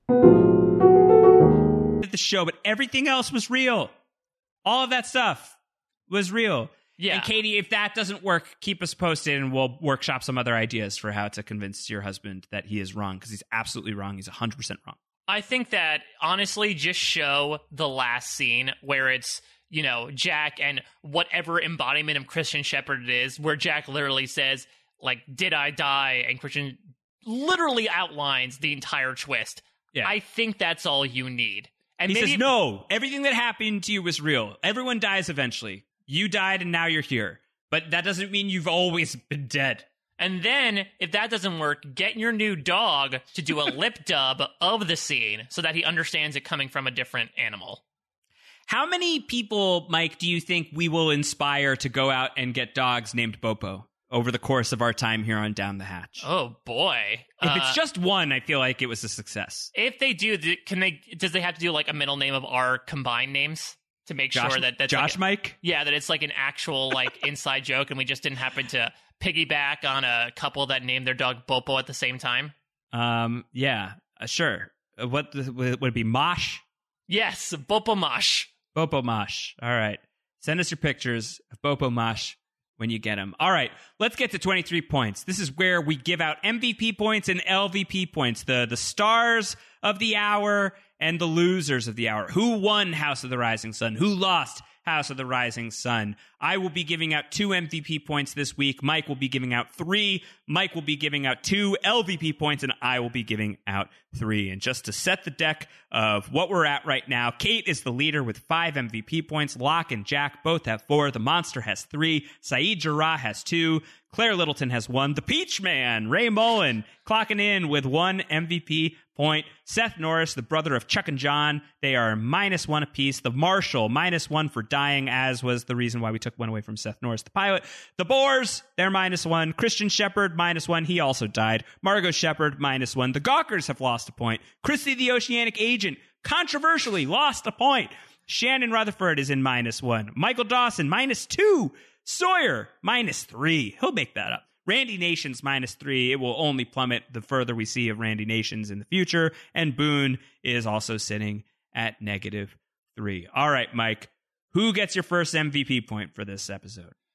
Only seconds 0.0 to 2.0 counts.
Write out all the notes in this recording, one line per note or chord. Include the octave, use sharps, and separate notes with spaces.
B3
B1 A2 F3 G#3 F4
F#4
G#4
A4
F#4
D#2 D#3 G#3